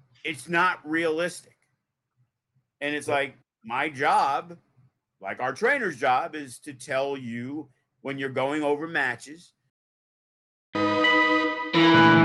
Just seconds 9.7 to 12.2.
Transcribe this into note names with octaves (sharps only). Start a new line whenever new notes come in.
G#2 D#4 B4
B5
E3 A#4
A#2 D3 A3 G#4 B4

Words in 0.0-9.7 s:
it's not realistic. And it's like, my job like our trainer's job is to tell you when you're going over matches.